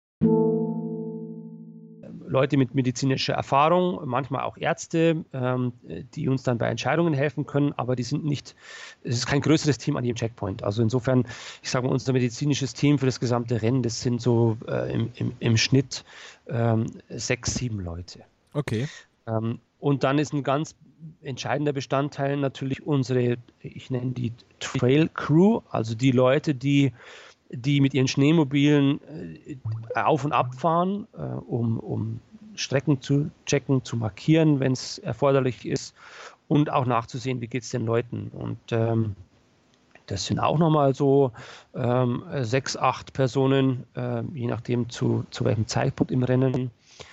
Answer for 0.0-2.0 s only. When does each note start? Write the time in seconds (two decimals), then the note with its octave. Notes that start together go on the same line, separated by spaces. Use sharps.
0.21 E3 A3 A#3 A4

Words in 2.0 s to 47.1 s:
Leute mit medizinischer Erfahrung, manchmal auch Ärzte, ähm, die uns dann bei Entscheidungen helfen können, aber die sind nicht, es ist kein größeres Team an jedem Checkpoint. Also insofern, ich sage mal, unser medizinisches Team für das gesamte Rennen, das sind so äh, im, im, im Schnitt ähm, sechs, sieben Leute. Okay. Ähm, und dann ist ein ganz entscheidender Bestandteil natürlich unsere, ich nenne die Trail Crew, also die Leute, die, die mit ihren Schneemobilen äh, auf und ab fahren, äh, um, um Strecken zu checken, zu markieren, wenn es erforderlich ist und auch nachzusehen, wie geht es den Leuten. Und ähm, das sind auch nochmal so ähm, sechs, acht Personen, äh, je nachdem zu, zu welchem Zeitpunkt im Rennen.